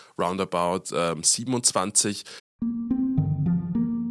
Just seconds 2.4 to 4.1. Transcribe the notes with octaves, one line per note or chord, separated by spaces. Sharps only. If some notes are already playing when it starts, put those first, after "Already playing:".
A#3
C4
G2 D3 D#3
F3
A#3